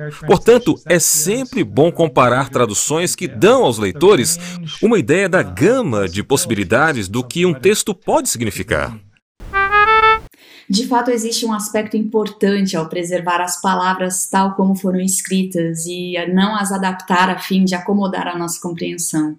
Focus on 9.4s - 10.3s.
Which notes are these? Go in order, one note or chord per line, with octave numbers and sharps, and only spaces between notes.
G4
G#4
A4
A4